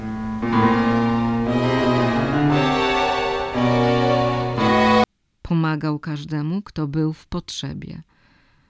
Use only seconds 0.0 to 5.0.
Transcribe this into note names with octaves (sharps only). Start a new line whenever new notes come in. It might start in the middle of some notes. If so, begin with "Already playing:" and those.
Already playing: A2
A#2 C4 F4 A#4
A2
A#2
B2 E4 G#4 C5 D#5
C3
C3
B2
A#2
C#3
D3
C3 G4 A#4 C#5 F#5 A5
B2 C#4 F#4 A#4 D5
A2 F#4 B4 D#5 F#5